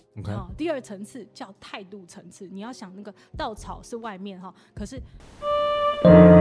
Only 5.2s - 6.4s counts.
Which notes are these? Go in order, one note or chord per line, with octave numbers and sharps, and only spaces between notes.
D5
F2 D3 D#3 F3 C5 D#5